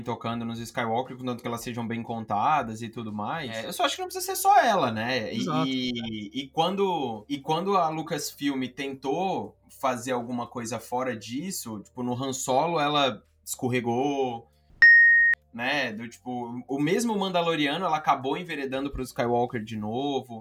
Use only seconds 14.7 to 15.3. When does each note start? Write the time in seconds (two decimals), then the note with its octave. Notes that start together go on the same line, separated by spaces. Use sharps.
14.82 A#6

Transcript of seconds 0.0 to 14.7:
tocando nos Skywalker, contanto que elas sejam bem contadas e tudo mais. É, eu só acho que não precisa ser só ela, né? Exato. E, e, quando, e quando a Lucasfilm tentou fazer alguma coisa fora disso, tipo, no Han Solo ela escorregou,